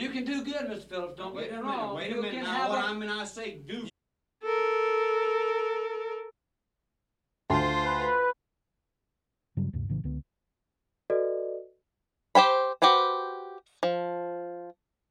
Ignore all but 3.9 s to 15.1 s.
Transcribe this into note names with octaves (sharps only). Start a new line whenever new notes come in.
A4 A#4
D2 F4 C5 A5 C6
B4
G2 C#3 F#3 G3
D2 G2 C3
A#1 A2 C#3 E3
C#2 D3 B3
F#4 A4 B4 D5 D#5
G4 C5 G5 B5
F#4 G4 B4 C5 G5
F3